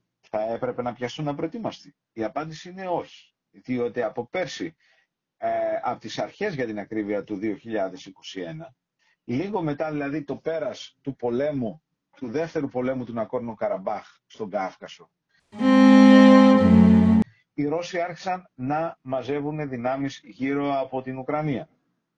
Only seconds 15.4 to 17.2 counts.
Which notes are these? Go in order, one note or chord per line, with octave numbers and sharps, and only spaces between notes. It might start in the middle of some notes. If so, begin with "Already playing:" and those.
G#3 C4
F#2 A3